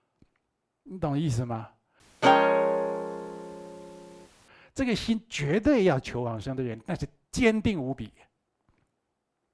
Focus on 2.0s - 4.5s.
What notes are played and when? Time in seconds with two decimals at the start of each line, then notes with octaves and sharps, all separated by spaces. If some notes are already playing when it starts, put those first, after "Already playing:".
2.22 F3 G#3 C#4 A#4 C#5 G5